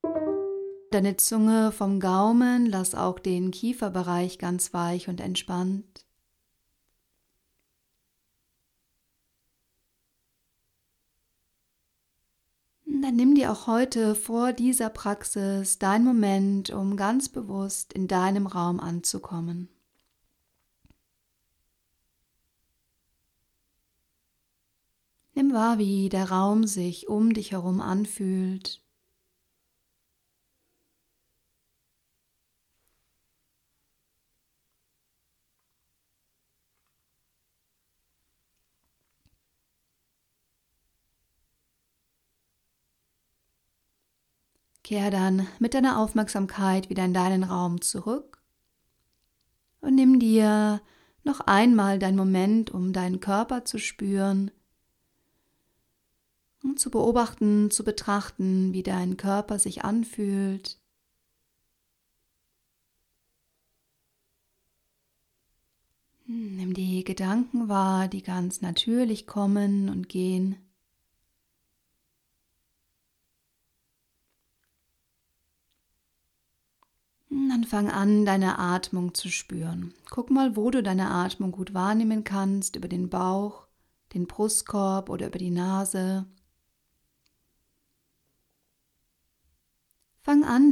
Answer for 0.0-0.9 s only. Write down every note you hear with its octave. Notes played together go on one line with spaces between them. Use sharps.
E4
D#4
G4